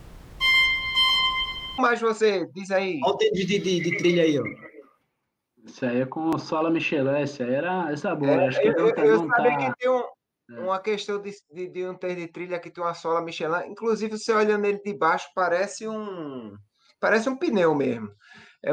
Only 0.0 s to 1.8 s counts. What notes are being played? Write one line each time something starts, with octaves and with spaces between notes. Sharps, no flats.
C6
C6